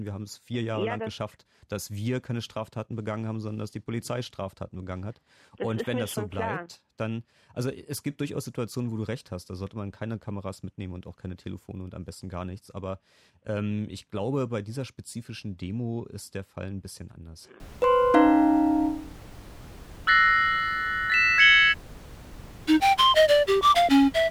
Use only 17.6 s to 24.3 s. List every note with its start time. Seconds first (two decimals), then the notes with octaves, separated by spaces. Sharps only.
17.82 B4 C5 C6
18.14 C#4 D#4 F5 A#5
20.07 E6 F#6 A6 A#6 C7
21.10 A6 B6 E7
21.38 G#6 C#7 F#7 G7
22.68 D#4
22.81 G5
22.98 C6
23.15 D#5
23.28 D5
23.47 G4
23.62 D6
23.75 F5
23.90 C#4
24.14 E5